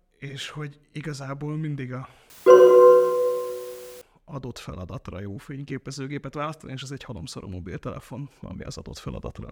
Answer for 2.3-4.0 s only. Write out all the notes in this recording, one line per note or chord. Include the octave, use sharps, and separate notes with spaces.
F#4 B4 C#5 C6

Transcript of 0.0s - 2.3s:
és hogy igazából mindig a